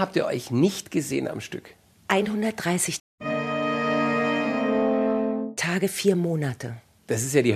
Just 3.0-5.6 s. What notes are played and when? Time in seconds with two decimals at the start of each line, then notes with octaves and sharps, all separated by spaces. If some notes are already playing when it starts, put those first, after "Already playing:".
3.23 D3 A#3 D#5
4.45 A3 C4